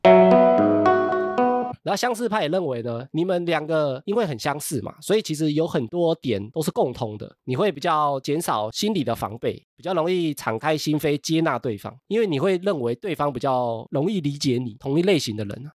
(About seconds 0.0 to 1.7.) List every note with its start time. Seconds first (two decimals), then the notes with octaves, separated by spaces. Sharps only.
0.05 F#3 E5
0.31 B3
0.58 G#2
0.86 F#4
1.12 F#4
1.38 B3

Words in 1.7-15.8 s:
然后相似派也认为呢，你们两个因为很相似嘛，所以其实有很多点都是共通的。你会比较减少心理的防备，比较容易敞开心扉接纳对方，因为你会认为对方比较容易理解你，同一类型的人啊。